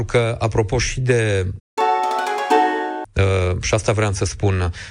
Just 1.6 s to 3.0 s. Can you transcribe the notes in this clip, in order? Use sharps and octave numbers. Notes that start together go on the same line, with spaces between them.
F#4 A4 C#5 A5
D#5
E5
F#5
G#4 G#5
C#5 C#6
D#4 F#4 A4 C#5 A5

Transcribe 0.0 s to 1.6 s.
că, apropo și de,